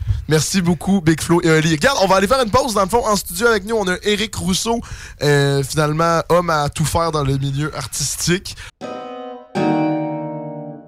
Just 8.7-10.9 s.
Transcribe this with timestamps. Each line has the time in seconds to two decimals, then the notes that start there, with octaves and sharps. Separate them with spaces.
8.81 B3 C4 D#5
9.55 D3 D#3 A#3 F#4 G5